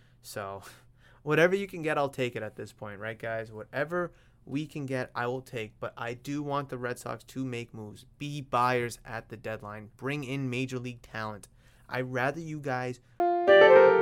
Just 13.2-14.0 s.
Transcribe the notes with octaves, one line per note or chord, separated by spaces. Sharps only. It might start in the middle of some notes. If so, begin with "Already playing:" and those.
Already playing: F4
G4 D5
A4
C5
A#4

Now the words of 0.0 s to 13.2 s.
So, whatever you can get, I'll take it at this point, right, guys? Whatever we can get, I will take. But I do want the Red Sox to make moves, be buyers at the deadline, bring in major league talent. I'd rather you guys